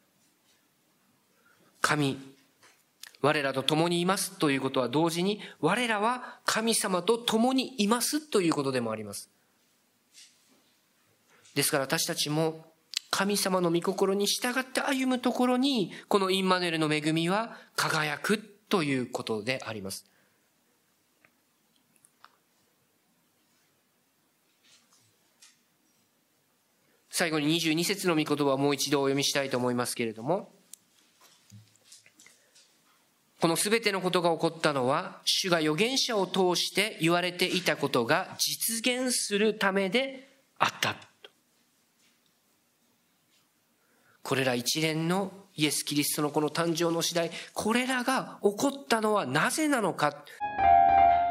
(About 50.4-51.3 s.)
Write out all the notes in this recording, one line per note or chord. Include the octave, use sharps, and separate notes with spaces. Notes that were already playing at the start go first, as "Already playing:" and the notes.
Already playing: G#5
G5
F5
G5
F5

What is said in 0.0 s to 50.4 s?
神、我らと共にいますということは同時に、我らは神様と共にいますということでもあります。ですから私たちも神様の御心に従って歩むところに、このインマネルの恵みは輝くということであります。最後に22節の御言葉をもう一度お読みしたいと思いますけれども、この全てのことが起こったのは、主が預言者を通して言われていたことが実現するためであった。これら一連のイエス・キリストのこの誕生の次第、これらが起こったのはなぜなのか。